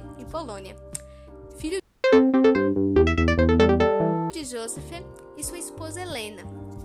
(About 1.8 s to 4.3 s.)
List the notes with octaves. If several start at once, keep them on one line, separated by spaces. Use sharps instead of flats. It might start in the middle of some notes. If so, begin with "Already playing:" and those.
C5
C4 A4
C4 G4
A4
G2 C5
G2
E2 G4
E5
E2 E5
D5
E2 C5
A4
G3 A4
G4
G3 A4
E3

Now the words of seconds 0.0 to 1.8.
em Polônia. Filho